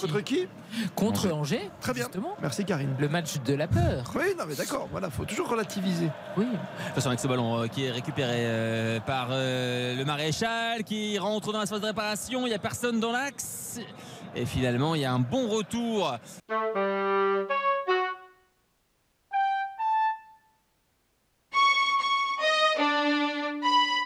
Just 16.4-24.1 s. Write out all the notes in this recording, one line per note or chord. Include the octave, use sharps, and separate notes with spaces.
A3
G3
C#5
F#4
G5
A5
C#6
C#6
D#5
D4
B5